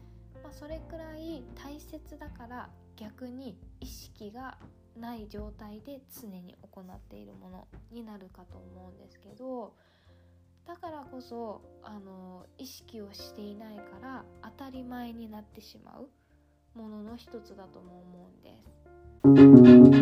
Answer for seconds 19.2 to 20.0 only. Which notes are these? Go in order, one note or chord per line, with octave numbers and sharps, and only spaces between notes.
C#3
C#3
B2
B2
C#3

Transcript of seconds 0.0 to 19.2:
まあ、それくらい大切だから逆に意識がない状態で常に行っているものになるかと思うんですけどだからこそあの意識をしていないから当たり前になってしまうものの一つだとも思うんです。